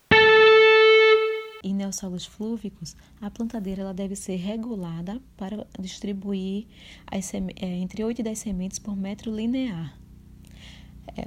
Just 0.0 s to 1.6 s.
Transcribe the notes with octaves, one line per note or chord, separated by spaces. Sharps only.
A4 A5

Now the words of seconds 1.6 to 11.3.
e neossolos flúvicos, a plantadeira ela deve ser regulada para distribuir as, é, entre 8 e 10 sementes por metro linear. É,